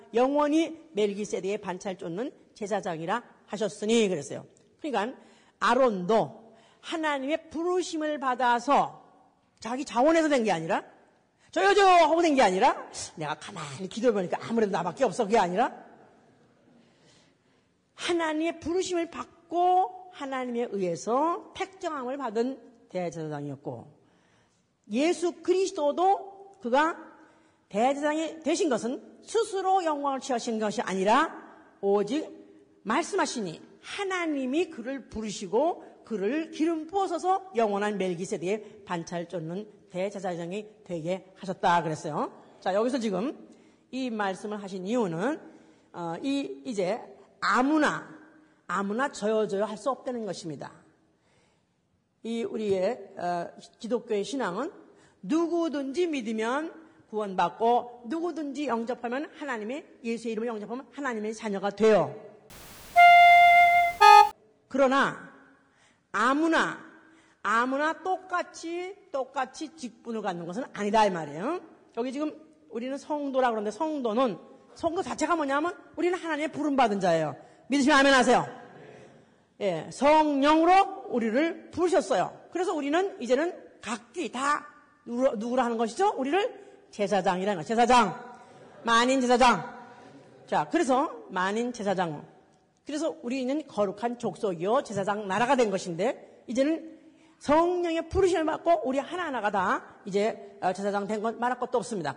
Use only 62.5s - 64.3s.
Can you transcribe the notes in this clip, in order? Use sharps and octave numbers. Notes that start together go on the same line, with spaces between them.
F5
G#4 G#5 A5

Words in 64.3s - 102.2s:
그러나 아무나 아무나 똑같이 똑같이 직분을 갖는 것은 아니다 이 말이에요. 여기 지금 우리는 성도라 그러는데 성도는 성도 자체가 뭐냐면 우리는 하나님의 부름 받은 자예요. 믿으시면 아멘 하세요. 예, 성령으로 우리를 부르셨어요. 그래서 우리는 이제는 각기 다 누구, 누구라 하는 것이죠? 우리를 제사장이라는 거. 제사장. 만인 제사장. 자, 그래서 만인 제사장. 그래서 우리는 거룩한 족속이요. 제사장 나라가 된 것인데, 이제는 성령의 부르심을 받고 우리 하나하나가 다 이제 어, 제사장 된 건 말할 것도 없습니다.